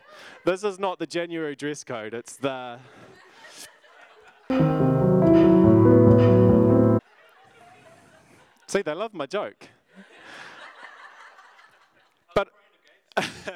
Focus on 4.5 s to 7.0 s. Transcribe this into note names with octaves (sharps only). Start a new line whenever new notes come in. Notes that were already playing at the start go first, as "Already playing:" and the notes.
Already playing: C4
D#3
C3
F#3
E4
F#3
A2
B3
A2
F#3
A2
C4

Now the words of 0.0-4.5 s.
this is not the January dress code, it's the